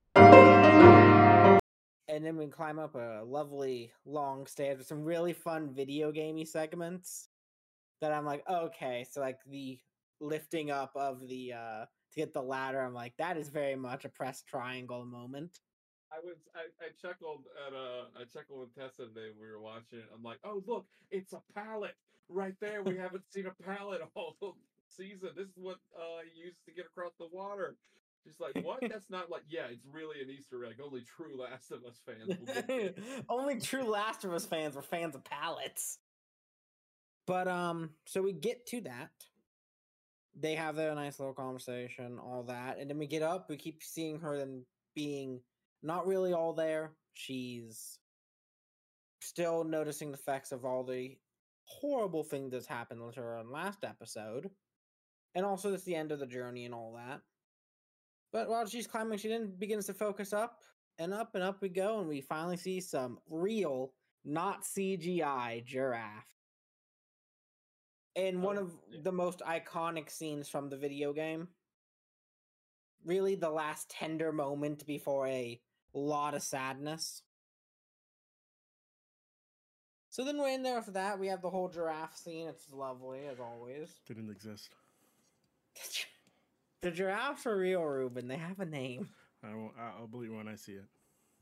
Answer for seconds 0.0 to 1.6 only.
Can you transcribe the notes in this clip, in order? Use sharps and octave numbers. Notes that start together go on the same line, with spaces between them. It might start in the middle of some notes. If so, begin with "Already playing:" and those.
G#2 G3 A#3 F5
C5
D#4
G#2 G3 A#3 F4
G3